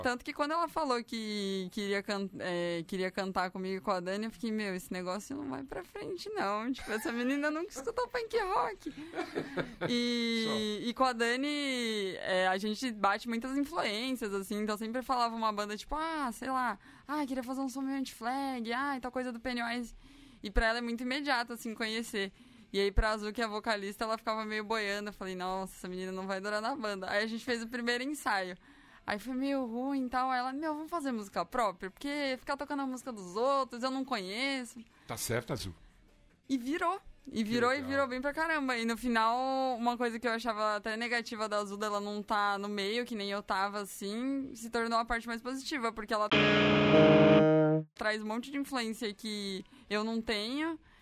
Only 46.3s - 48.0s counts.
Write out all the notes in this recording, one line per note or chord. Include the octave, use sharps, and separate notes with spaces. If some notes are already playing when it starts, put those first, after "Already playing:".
D3 G#3
D#3